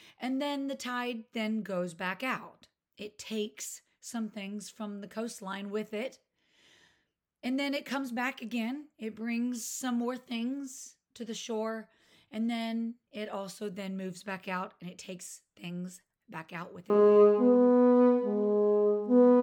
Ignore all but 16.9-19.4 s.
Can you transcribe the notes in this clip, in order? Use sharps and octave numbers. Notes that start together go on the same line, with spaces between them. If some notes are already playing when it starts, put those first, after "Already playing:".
Already playing: G#3
B3
G#3
B3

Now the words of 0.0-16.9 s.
and then the tide then goes back out. It takes some things from the coastline with it. And then it comes back again. It brings some more things to the shore and then it also then moves back out and it takes things back out with